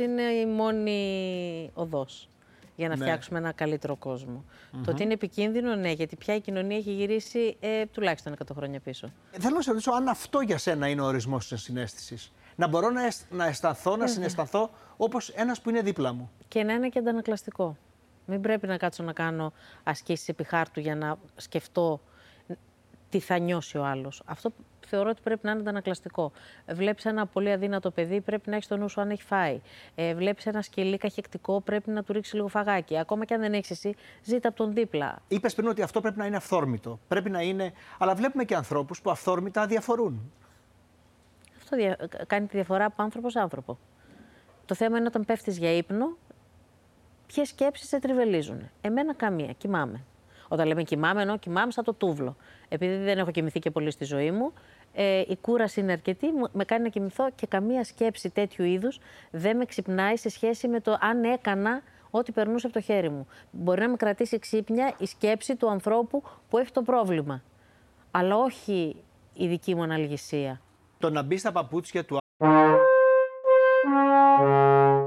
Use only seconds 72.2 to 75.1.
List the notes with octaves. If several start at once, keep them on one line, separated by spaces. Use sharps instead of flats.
D#3
C5
C5
C#4
C#3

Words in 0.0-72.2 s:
είναι η μόνη οδός για να Ναι. φτιάξουμε ένα καλύτερο κόσμο. Το ότι είναι επικίνδυνο, ναι, γιατί πια η κοινωνία έχει γυρίσει ε, τουλάχιστον 100 χρόνια πίσω. Ε, Θέλω να σε ρωτήσω αν αυτό για σένα είναι ο ορισμός της συνέστησης. Να μπορώ να, αισ- να αισθανθώ, να συναισθανθώ όπως ένας που είναι δίπλα μου. Και να είναι και αντανακλαστικό. Μην πρέπει να κάτσω να κάνω ασκήσεις επί χάρτου για να σκεφτώ τι θα νιώσει ο άλλος. Αυτό θεωρώ ότι πρέπει να είναι αντανακλαστικό. Βλέπεις ένα πολύ αδύνατο παιδί, πρέπει να έχεις το νου σου αν έχει φάει. Ε, Βλέπεις ένα σκυλί καχεκτικό, πρέπει να του ρίξεις λίγο φαγάκι. Ακόμα και αν δεν έχεις εσύ, ζήτα από τον δίπλα. Είπες πριν ότι αυτό πρέπει να είναι αυθόρμητο. Πρέπει να είναι. Αλλά βλέπουμε και ανθρώπους που αυθόρμητα διαφορούν. Αυτό δια- κάνει τη διαφορά από άνθρωπος σε άνθρωπο. Το θέμα είναι όταν πέφτεις για ύπνο, ποιες σκέψεις σε τριβελίζουν. Εμένα καμία. Κοιμάμαι. Όταν λέμε κοιμάμαι, εννοώ κοιμάμαι σαν το τούβλο. Επειδή δεν έχω κοιμηθεί και πολύ στη ζωή μου, ε, η κούραση είναι αρκετή, μου- με κάνει να κοιμηθώ και καμία σκέψη τέτοιου είδους δεν με ξυπνάει σε σχέση με το αν έκανα ό,τι περνούσε από το χέρι μου. Μπορεί να με κρατήσει ξύπνια η σκέψη του ανθρώπου που έχει το πρόβλημα. Αλλά όχι η δική μου αναλγησία. Το να μπεις στα παπούτσια του